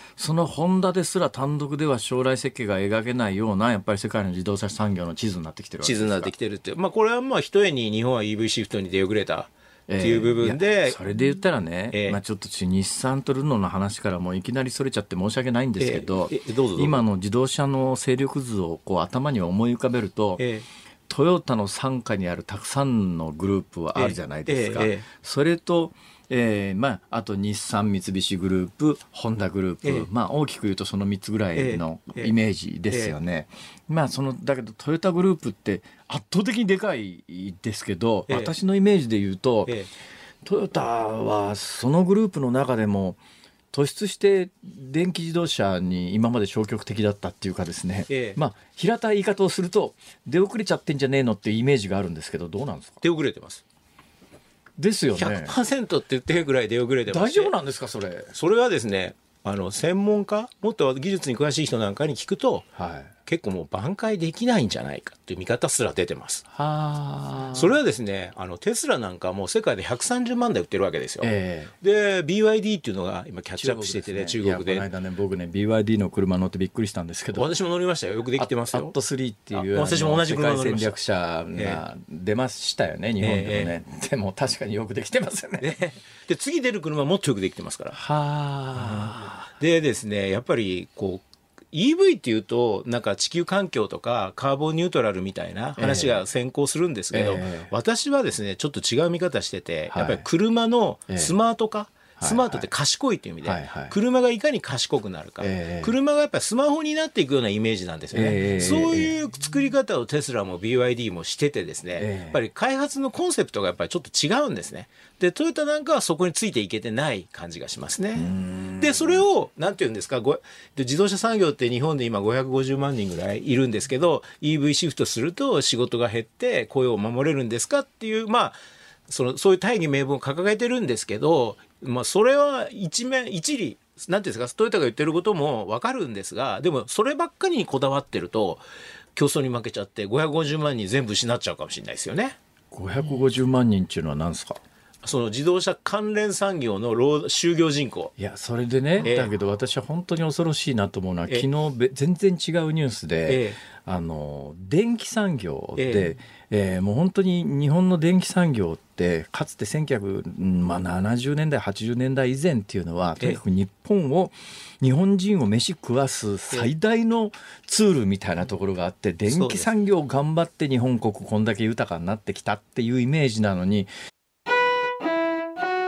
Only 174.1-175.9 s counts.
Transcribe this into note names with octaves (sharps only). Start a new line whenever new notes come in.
B4
E4
F#4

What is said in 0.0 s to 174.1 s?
そのホンダですら単独では将来設計が描けないような、やっぱり世界の自動車産業の地図になってきてるわけですか地図になってきてるって。まあ、これはまあ、一重に日本は EV シフトに出遅れた。っていう部分で、えー、それで言ったらね、えー、まあ、ちょっと日産とルノーの話からもいきなりそれちゃって申し訳ないんですけど,、今の自動車の勢力図をこう頭に思い浮かべると、トトヨタの傘下にあるたくさんのグループはあるじゃないですか。それと えーまあ、あと日産三菱グループホンダグループ、まあ、大きく言うとその3つぐらいのイメージですよね。まあ、そのだけどトヨタグループって圧倒的にでかいですけど、私のイメージで言うと、トヨタはそのグループの中でも突出して電気自動車に今まで消極的だったっていうかですね、ええ、まあ平たい言い方をすると出遅れちゃってんじゃねえのっていうイメージがあるんですけどどうなんですか？出遅れてますですよね。100%って言ってるぐらい出遅れて。大丈夫なんですかそれ。それはですねあの専門家もっと技術に詳しい人なんかに聞くと、はい、結構もう挽回できないんじゃないかっていう見方すら出てます。はそれはですね、あのテスラなんかもう世界で130万台売ってるわけですよ。えー、で、BYD っていうのが今キャッチアップしててね、中国で。この間ね、僕ね、BYD の車乗ってびっくりしたんですけど。私も乗りましたよ。よくできてますよ。アット3っていう、私も同じ車乗りました。戦略者が出ましたよね、日本でもね。えー、でも確かによくできてますよね。で、次出る車もっとよくできてますから。はでですね、やっぱりこう、EV っていうと、なんか地球環境とかカーボンニュートラルみたいな話が先行するんですけど、えー、私はですね、ちょっと違う見方してて、やっぱり車のスマート化、スマートって賢いっていう意味で、車がいかに賢くなるか、車がやっぱりスマホになっていくようなイメージなんですよね、そういう作り方をテスラも BYD もしててですね、やっぱり開発のコンセプトがやっぱりちょっと違うんですね。で、トヨタなんかはそこについていけてない感じがしますね。で、それを、なんていうんですか、自動車産業って日本で今550万人ぐらいいるんですけど、EV シフトすると仕事が減って雇用を守れるんですかっていう、まあ、その、そういう大義名分を掲げてるんですけど、まあ、それは一面、一理、なんていうんですか、トヨタが言ってることもわかるんですが、でも、そればっかりにこだわってると、競争に負けちゃって、550万人全部失っちゃうかもしれないですよね。550万人っていうのは何ですか？その自動車関連産業の労就業人口。いや、それでね、えー、だけど私は本当に恐ろしいなと思うのは、昨日全然違うニュースで、えー、あの、電気産業で、えー、えー、もう本当に日本の電気産業って、かつて1970年代、80年代以前っていうのは、とにかく日本を、日本人を飯食わす最大のツールみたいなところがあって、電気産業頑張って日本国こんだけ豊かになってきたっていうイメージなのに、